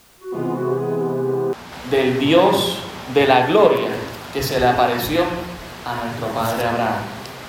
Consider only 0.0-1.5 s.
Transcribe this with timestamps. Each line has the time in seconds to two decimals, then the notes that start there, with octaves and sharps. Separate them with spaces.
0.21 F#4
0.32 C3 E3 G#3 B3 F4
0.55 F#4
0.70 G4
0.77 G#4
0.99 G4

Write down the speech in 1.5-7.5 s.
del Dios de la gloria que se le apareció a nuestro Padre Abraham.